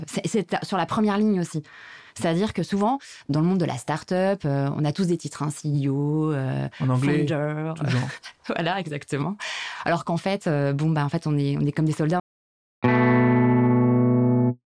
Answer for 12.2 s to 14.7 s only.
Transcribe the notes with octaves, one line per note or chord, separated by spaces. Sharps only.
B2 A3